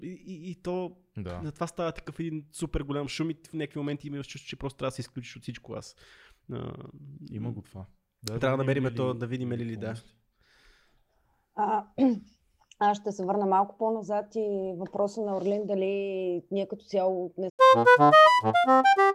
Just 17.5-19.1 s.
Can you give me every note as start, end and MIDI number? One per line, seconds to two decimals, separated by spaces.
17.60 17.73 72
17.74 17.82 46
17.86 17.94 71
17.99 18.09 50
18.12 18.26 75
18.26 18.38 83
18.43 18.50 45
18.54 18.63 77
18.66 18.80 60
18.85 18.92 79
18.98 19.10 67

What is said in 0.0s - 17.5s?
И, и, и то, да. на това става такъв един супер голям шум и в някакви моменти имаш чувство, че просто трябва да се изключиш от всичко аз. А, Има го това. Да, трябва да намерим то, да видим ли ли, да. А, аз ще се върна малко по-назад и въпроса на Орлин дали ние като цяло не